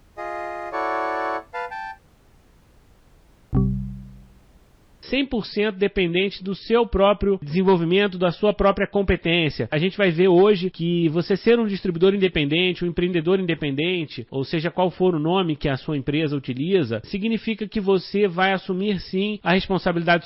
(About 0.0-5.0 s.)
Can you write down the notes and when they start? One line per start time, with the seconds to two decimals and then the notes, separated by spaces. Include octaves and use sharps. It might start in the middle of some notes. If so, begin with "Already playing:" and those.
0.17 F4 G#4 D#5
0.72 E4 F#4 A4 C#5 D5
1.54 B4 F5 A5
1.71 G5 A5
3.53 G#1 C3 G3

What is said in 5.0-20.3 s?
100% dependente do seu próprio desenvolvimento desenvolvimento da sua própria competência. A gente vai ver hoje que você ser um distribuidor independente, um empreendedor independente, ou seja, qual for o nome que a sua empresa utiliza, significa que você vai assumir sim a responsabilidade